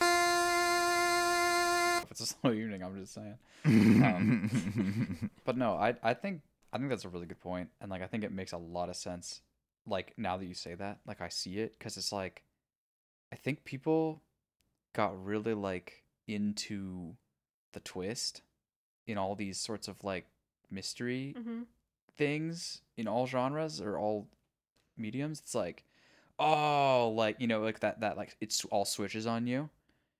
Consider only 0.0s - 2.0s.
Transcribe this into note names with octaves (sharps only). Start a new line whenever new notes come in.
F4 C7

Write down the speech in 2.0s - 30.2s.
If it's a slow evening, I'm just saying. Um, but no, I I think I think that's a really good point, and like I think it makes a lot of sense. Like now that you say that, like I see it because it's like, I think people got really like into the twist in all these sorts of like mystery Mm-hmm. things in all genres or all mediums. It's like, oh, like you know, like that that like it's all switches on you,